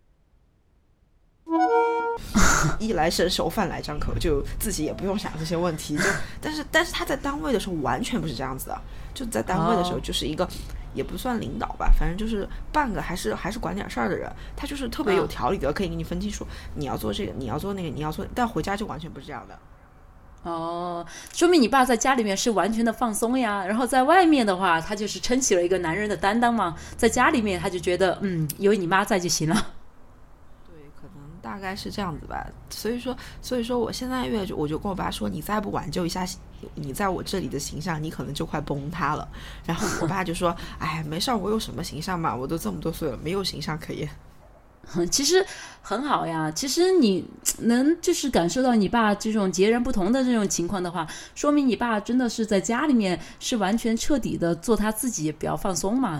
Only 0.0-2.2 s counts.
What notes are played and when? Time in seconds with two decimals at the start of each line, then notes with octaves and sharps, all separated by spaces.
1.49 E4
1.58 F#5
1.67 A#4